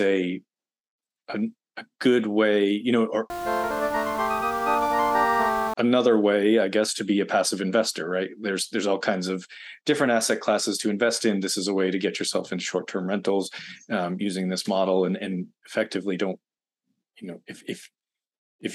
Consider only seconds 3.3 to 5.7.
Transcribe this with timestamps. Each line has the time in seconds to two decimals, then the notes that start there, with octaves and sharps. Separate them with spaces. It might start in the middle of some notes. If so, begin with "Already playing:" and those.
Already playing: F4
3.46 A3 C5
3.63 A#4
3.70 D4 C5
3.81 D5
3.94 A3 A#5
4.06 C6
4.18 G4 C6
4.30 D#6
4.42 A#3 D#6
4.66 D4 D#6
4.82 D6
4.90 A#3 A#5
4.99 C6
5.14 G4 A#5
5.39 A3